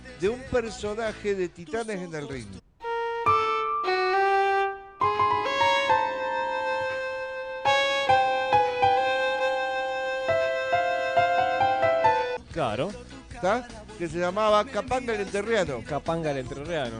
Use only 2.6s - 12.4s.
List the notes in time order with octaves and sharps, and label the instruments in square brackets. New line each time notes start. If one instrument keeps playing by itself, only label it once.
[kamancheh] A#4
[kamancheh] A4 [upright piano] D6
[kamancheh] F#4
G4
[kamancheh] G#4 [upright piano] C6
[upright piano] C6
B5
[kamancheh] C#5
[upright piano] A#5
[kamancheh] C5 [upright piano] A5
[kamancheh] C#5 [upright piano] G#5
[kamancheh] C5 [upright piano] G5
[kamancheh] B4 [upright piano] G#5
[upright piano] G5
[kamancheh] C5
C5
[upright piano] E5
F5
F5
F#5
G5
E5
[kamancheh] B4 [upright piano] A5